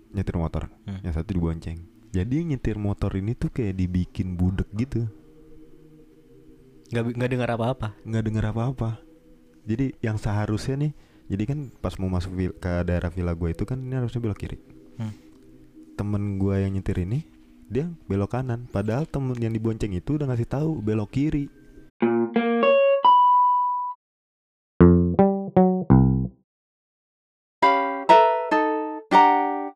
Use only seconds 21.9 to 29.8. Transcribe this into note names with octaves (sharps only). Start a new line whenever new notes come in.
A#2
A#3
C#5
B5
F2
G3
F#3
C2
C#4 G4 F5 B5
A4 B4 E5 A#5
D#4 A4
D4 G4 F#5 A#5